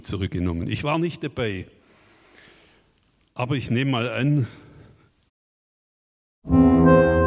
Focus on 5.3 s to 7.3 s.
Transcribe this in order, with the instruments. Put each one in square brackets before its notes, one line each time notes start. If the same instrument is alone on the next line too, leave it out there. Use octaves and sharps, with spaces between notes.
[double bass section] E2 [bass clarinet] C4
[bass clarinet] C5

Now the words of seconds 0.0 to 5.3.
zurückgenommen. Ich war nicht dabei, aber ich nehme mal an,